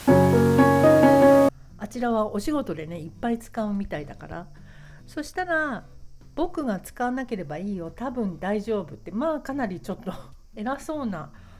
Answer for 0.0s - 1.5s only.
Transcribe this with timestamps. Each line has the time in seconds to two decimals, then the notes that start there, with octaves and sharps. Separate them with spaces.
0.07 F#2 C#3 F#3 C#4 C#5
0.33 A#3 A#4
0.58 C#4 C#5
0.83 D#4 D#5
1.03 C#4 C#5
1.21 C#4 C#5